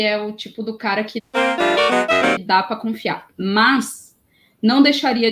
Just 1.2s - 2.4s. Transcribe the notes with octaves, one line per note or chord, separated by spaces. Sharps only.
A#3 C4
F3 G3 A3 D4 F4
A3 F#4 A#4 D5
F#3 G#3 B3
F#2 D#5 E5
D#3 F#3 G3 A#3 C4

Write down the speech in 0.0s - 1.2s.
é o tipo do cara que